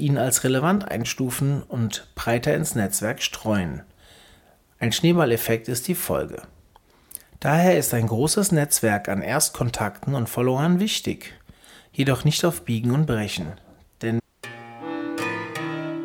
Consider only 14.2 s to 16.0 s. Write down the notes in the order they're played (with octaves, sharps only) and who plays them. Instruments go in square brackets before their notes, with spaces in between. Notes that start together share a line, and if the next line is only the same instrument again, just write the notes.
[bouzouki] A#2
[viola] E3 D4
[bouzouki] A2 F3 B4 [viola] A#4
[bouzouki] D#3 [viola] D4 E4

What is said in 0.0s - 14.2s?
ihn als relevant einstufen und breiter ins Netzwerk streuen. Ein Schneeballeffekt ist die Folge. Daher ist ein großes Netzwerk an Erstkontakten und Followern wichtig jedoch nicht auf Biegen und Brechen. Denn